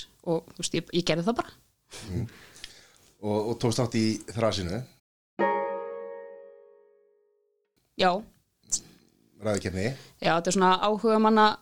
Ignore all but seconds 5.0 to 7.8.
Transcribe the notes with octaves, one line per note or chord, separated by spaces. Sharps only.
G#4 A#4 C#5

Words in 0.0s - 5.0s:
og þú veist, ég, ég gerði það bara. Og, og tókst átt í þrasinu?